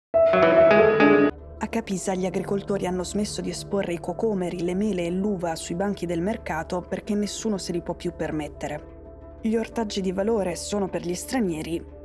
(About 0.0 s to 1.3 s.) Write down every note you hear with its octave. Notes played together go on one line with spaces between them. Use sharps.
E5
F#3 E5
E3
E5
G#3
A4
G#3 D4